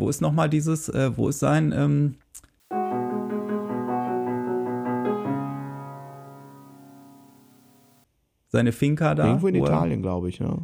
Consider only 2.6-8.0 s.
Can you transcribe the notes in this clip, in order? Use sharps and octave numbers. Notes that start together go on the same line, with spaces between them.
G#3 F#4
B2
G#3
G#3
G#3
B2
B2 F#4
F#3
B2
F#3
B2
B2
G#3 G#4
C#3